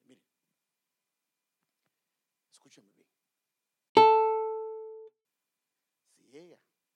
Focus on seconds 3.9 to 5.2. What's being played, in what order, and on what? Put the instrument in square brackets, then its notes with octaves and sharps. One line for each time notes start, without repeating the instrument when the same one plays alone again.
[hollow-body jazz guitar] A4